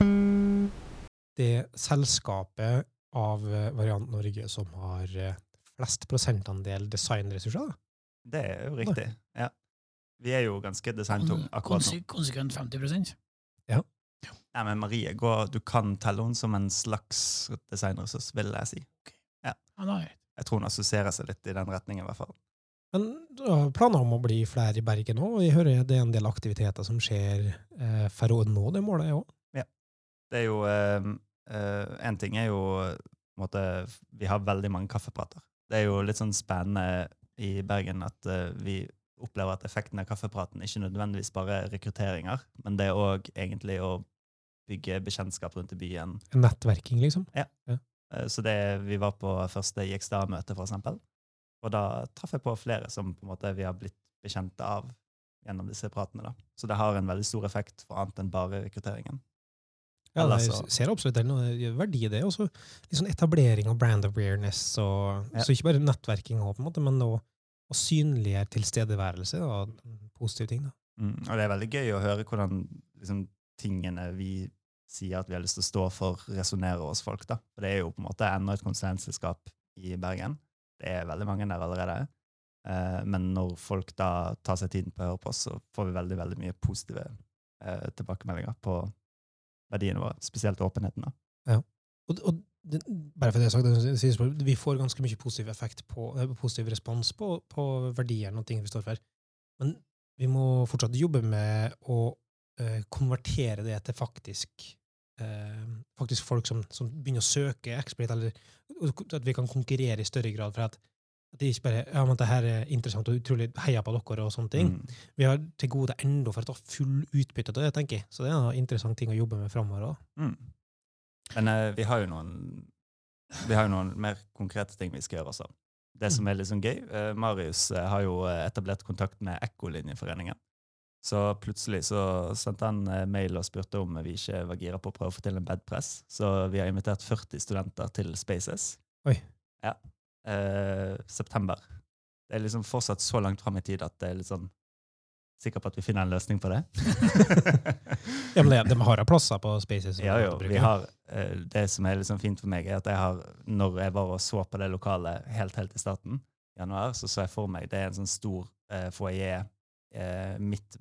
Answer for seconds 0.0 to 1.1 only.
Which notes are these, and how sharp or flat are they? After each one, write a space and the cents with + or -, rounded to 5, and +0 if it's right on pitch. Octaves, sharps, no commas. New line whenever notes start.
G3 +45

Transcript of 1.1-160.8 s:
det selskapet av eh, Variant Norge som har eh, flest prosentandel designressurser. da. Det er jo riktig. Ja. Vi er jo ganske designtung akkurat nå. Konsekvent 50% Ja, men Marie, gå, du kan telle henne som en slags designressurs, vil jeg si. Ja, Jeg tror hun assosierer seg litt i den retningen, i hvert fall. Men du har planer om å bli flere i Bergen òg, jeg hører det er en del aktiviteter som skjer eh, for å nå det målet òg. Det er jo Én ting er jo måte, Vi har veldig mange kaffeprater. Det er jo litt sånn spennende i Bergen at eh, vi opplever at effekten av kaffepraten ikke nødvendigvis bare er rekrutteringer, men det er òg egentlig å bygge bekjentskap rundt i byen. Nettverking, liksom. Ja. Så det, vi var på første IXDA-møte, for eksempel. Og da traff jeg på flere som på en måte vi har blitt bekjente av gjennom disse pratene. da. Så det har en veldig stor effekt for annet enn bare rekrutteringen. Ja, jeg ser absolutt den, og det er verdi i det. Også litt sånn etablering av brand awareness. Og, Ja. Så ikke bare nettverking, på en måte, men å, å synligere tilstedeværelse. og positive ting. da. Mm, og det er veldig gøy å høre hvordan liksom, tingene vi sier at vi har lyst til å stå for, resonnerer hos folk. da. For det er jo på en måte enda et konsulentselskap i Bergen. Det er veldig mange der allerede. Eh, men når folk da tar seg tiden på å høre på oss, så får vi veldig veldig mye positive eh, tilbakemeldinger på verdiene våre. Spesielt åpenheten. da. Og, og det, bare for det sagt, det sies vi får ganske mye positiv effekt på, eh, positiv respons på, på verdiene og ting vi står for. Men vi må fortsatt jobbe med å eh, konvertere det til faktisk eh, faktisk folk som, som begynner å søke Exploit, eller at vi kan konkurrere i større grad. for at at det ikke bare ja, men det her er interessant og utrolig heia på dere og sånne ting. Mm. Vi har til gode ennå for å ta full utbytte av det, tenker jeg. Så det er en interessant ting å jobbe med framover òg. Mm. Men eh, vi har jo noen vi har jo noen mer konkrete ting vi skal gjøre også. Det som er litt sånn gøy, eh, Marius eh, har jo eh, etablert kontakt med Ekkolinjeforeningen. Så plutselig så sendte han eh, mail og spurte om vi ikke var gira på å prøve å få til en bedpress. Så vi har invitert 40 studenter til Spaces. Oi. Ja. Eh, september. Det er liksom fortsatt så langt fram i tid at det er litt sånn Sikker på at vi finner en løsning på det. Ja, men det, de har plasser på Spaces. Ja, jo, vi har, eh, det som er liksom fint for meg, er at jeg har, når jeg var og så på det lokalet helt helt i starten, januar, så så jeg for meg det er en sånn stor eh, foajé eh, midt